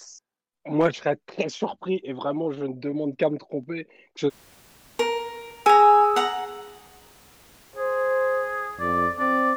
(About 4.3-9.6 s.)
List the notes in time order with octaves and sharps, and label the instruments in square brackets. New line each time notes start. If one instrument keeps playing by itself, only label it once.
[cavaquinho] A#4
[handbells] G#4 E6 [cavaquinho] G#5 A#5
[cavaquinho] F#5 A#5
[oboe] G#4 [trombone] C5
[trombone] F2 [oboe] D5
[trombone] C4 [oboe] D5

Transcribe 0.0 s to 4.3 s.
moi, je serais très surpris et vraiment, je ne demande qu'à me tromper que ce